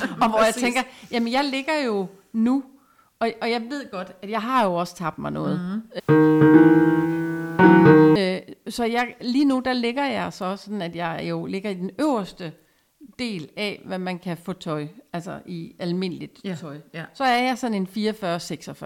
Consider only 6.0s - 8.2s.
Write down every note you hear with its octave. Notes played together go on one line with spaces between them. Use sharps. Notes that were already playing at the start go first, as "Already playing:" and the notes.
D#3
D#3
E3
F#3
E3
D#3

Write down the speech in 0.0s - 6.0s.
og hvor jeg tænker, jamen jeg ligger jo nu og, og jeg ved godt, at jeg har jo også tabt mig noget. Mm.